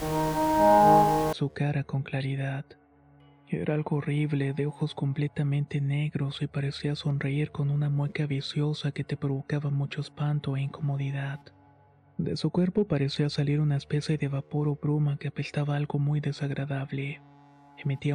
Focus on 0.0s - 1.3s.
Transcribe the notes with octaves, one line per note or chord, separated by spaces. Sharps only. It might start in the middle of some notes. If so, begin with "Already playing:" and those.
Already playing: D#3
D#4
D#4
G#3
D#3
D#3